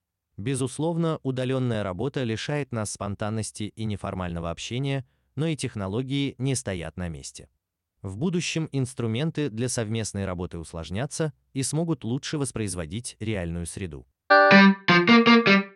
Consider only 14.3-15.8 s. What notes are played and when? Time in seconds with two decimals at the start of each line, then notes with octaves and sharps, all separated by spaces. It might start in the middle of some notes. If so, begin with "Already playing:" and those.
Already playing: D4 G4
14.52 G3
14.89 F3
15.09 A#3
15.27 A#3
15.47 G3